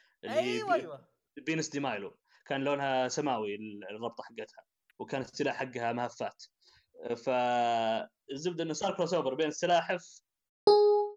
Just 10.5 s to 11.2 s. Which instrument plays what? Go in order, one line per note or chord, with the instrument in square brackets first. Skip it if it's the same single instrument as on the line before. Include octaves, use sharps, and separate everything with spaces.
[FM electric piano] G#4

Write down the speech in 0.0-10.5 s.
أيوه أيوه. Venus de Milo. كان لونها سماوي ال- الربطه حقتها. وكانت السلاح حقها مهفات. فالزبده إنه صار crossover بين السلاحف